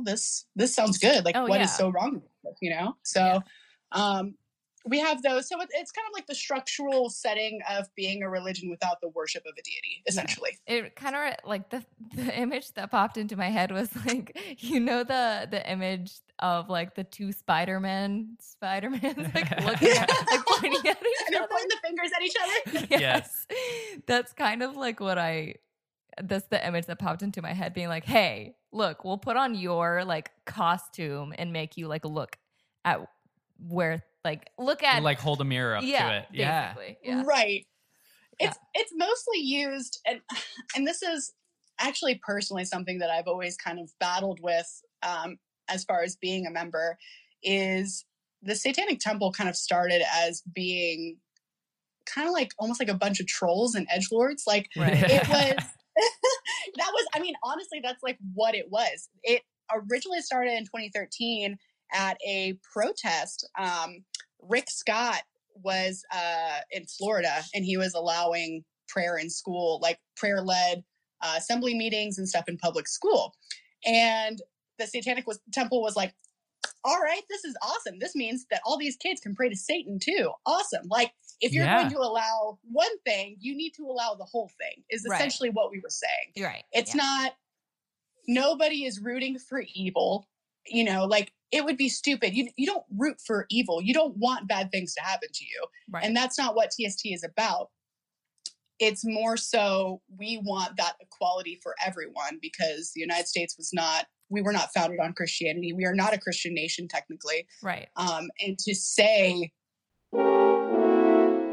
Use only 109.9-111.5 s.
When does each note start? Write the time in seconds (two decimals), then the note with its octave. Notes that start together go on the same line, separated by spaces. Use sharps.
110.14 A3 C#4 G4 A#4
110.70 A#3 C4 E4 F#4 A4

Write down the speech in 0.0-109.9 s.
This this sounds good. Like, Oh, what is yeah. so wrong with? You know? So, um, we have those. So it, it's kind of like the structural setting of being a religion without the worship of a deity, essentially. it kind of like the the image that popped into my head was like you know the the image of like the two Spider-Man Spider-Mans like looking at like pointing at each And they're other. pointing the fingers at each other. yes. That's kind of like what I that's the image that popped into my head being like, "Hey, look, we'll put on your like costume and make you like look at where like look at like hold a mirror up yeah, to it. Yeah. basically. Yeah. Right. It's it's mostly used and and this is actually personally something that I've always kind of battled with um as far as being a member is the Satanic Temple kind of started as being kind of like almost like a bunch of trolls and edge lords. Like Right. it was that was i mean honestly that's like what it was. It originally started in 2013 at a protest. Um, rick scott was uh, in florida and he was allowing prayer in school like prayer led uh, assembly meetings and stuff in public school. And the satanic was, temple was like all right this is awesome this means that all these kids can pray to satan too awesome like if you're Yeah. going to allow one thing you need to allow the whole thing is Right. essentially what we were saying You're right. it's Yeah. not nobody is rooting for evil you know like it would be stupid you, you don't root for evil you don't want bad things to happen to you right. and that's not what tst is about it's more so we want that equality for everyone because the united states was not we were not founded on christianity we are not a christian nation technically right. um, and to say